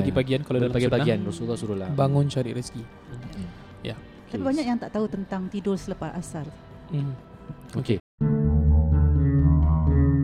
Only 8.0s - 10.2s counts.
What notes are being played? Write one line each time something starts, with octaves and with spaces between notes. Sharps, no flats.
D3 A3
D#2
D#2
D3
C#3
D#2
D#2
C#3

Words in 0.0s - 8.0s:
pagi-pagian Kalau dalam pagi-pagian Rasulullah suruh lah. Bangun cari rezeki Tapi banyak yang tak tahu tentang tidur selepas asar. hmm. Okay.